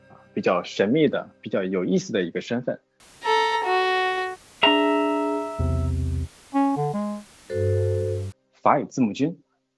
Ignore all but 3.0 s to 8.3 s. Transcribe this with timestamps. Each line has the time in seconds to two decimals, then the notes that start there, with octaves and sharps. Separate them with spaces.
3.23 A4 A#5
3.65 F#4
4.63 D4 G#4 E5 A#5
5.59 B1 E2 C3
6.54 C#4
6.76 D3
6.93 G#3
7.50 G2 F#4 A4 C5